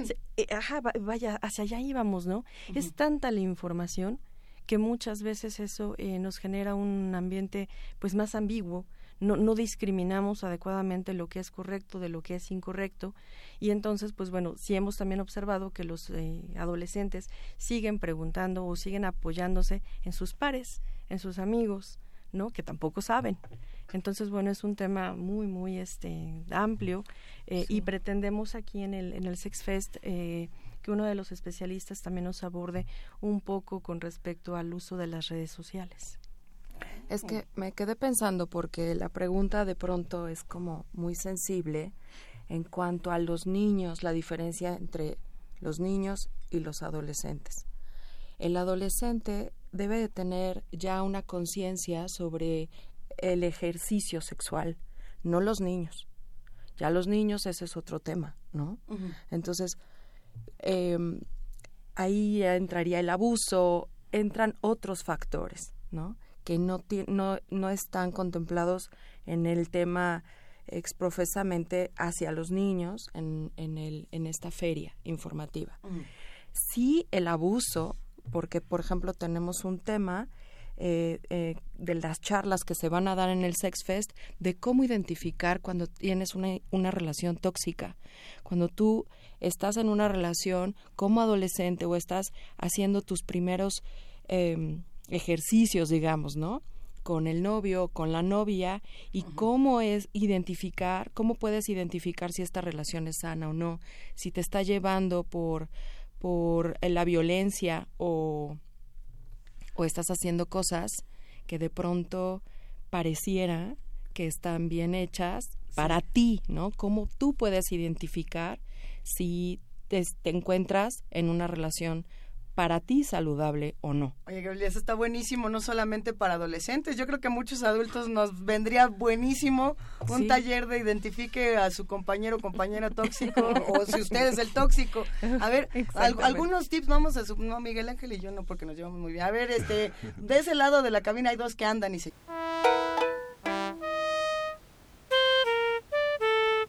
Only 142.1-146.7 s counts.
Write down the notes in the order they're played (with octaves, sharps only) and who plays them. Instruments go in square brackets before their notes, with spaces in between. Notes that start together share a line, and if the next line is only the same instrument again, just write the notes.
[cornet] E4
[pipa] A#4 B4 F#5
B4 A5
[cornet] G3 [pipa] E4
[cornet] D#5
[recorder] C5
A#4
D5
A4